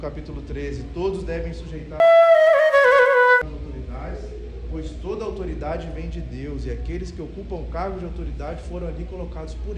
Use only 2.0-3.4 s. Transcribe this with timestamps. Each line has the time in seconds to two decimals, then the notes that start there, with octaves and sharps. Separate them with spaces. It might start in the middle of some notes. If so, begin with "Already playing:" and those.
Already playing: E5
2.34 D#5
2.47 E5
2.53 C#5
2.59 D#5
2.71 C#5
2.84 B4
2.91 C#5
2.98 B4
3.06 C#5
3.13 B4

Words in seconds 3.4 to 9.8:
as autoridades, pois toda autoridade vem de Deus, e aqueles que ocupam cargos de autoridade foram ali colocados por